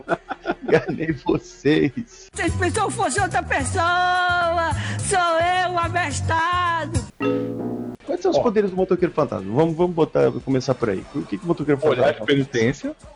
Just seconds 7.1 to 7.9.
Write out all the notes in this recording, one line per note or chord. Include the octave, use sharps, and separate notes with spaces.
A#1 A#2 C#4 G#4 B4
B1 B2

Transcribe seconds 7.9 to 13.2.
Quais são os poderes do motoqueiro fantasma? Vamos, vamos botar, começar por aí. O que, que o motoqueiro Olhar de fantasma penitência.